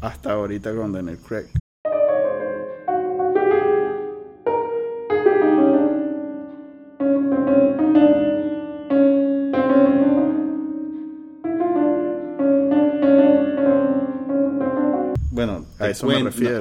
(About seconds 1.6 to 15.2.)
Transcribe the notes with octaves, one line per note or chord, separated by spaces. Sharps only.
D#5
D5
C#5
C5
C5
F#4
F#4
G4
G#4
A#4
G#4
G4
D#4
C#4
D4
C#4
C#4
C4
C#4
D#4
D4
C#4
C4
C#4
C#4
D4
D#4
E4
F4
D4
C#4
D4
C#4
D4
C#4
C4
C#4
C#4
C4
D4
F#4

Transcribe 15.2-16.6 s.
Bueno, A eso me refiero.